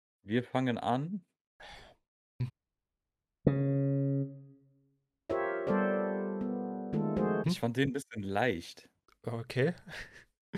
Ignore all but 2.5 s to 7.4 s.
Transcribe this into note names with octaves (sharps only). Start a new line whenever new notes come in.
C#3
F4 G4 A#4 C5 C#5 E5
G3 B3 A4 C5 D5
B3
D#3 G#3 A3 F4 A4
F3 G#3 A3 F#4 G#4 C5